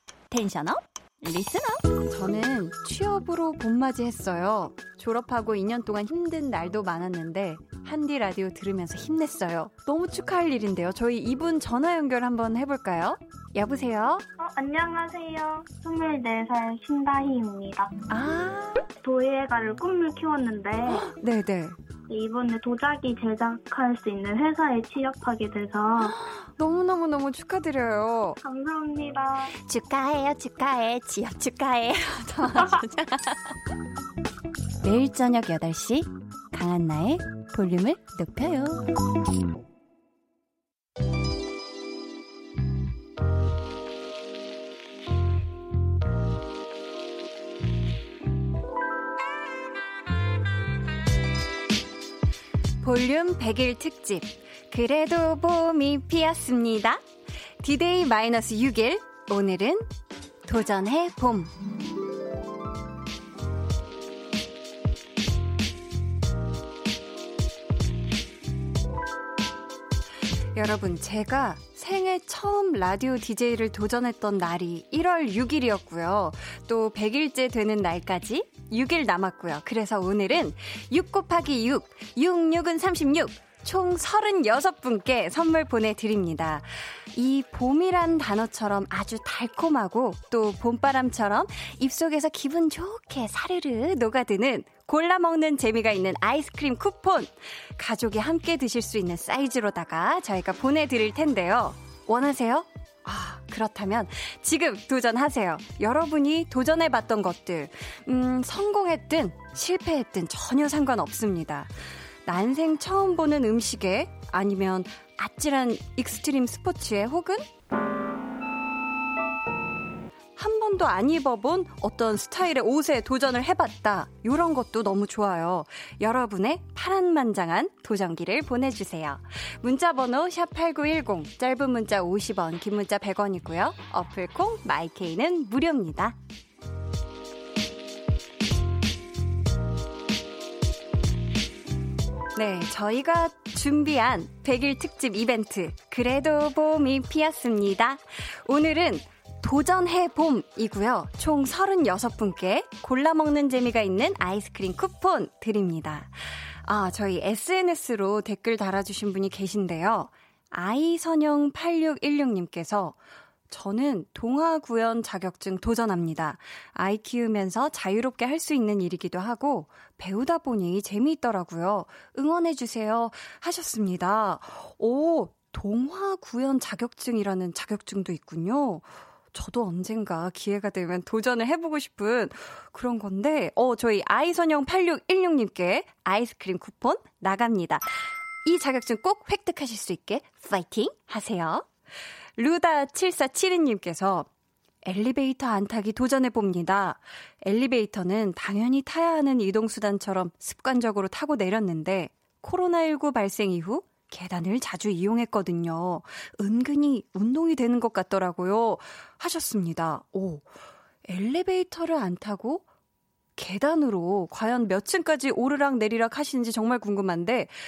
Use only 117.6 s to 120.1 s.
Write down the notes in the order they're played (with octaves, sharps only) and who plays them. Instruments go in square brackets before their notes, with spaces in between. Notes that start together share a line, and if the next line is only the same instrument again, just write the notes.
[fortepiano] A1 G#3 F#6 [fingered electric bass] A#3 C4 [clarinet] G4 [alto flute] D5
[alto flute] A5 [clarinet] E6
[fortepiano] E5 D6
[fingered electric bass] A1 D2 F3 [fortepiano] A#4